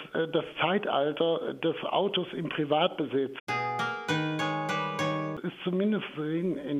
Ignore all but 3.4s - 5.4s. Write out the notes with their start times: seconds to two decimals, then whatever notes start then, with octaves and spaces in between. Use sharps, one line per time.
3.48 B2 G#4
3.79 A#3 A#4
4.08 D#3 B4
4.39 G#3 C#5
4.69 G3 B4
4.99 D#3 C#5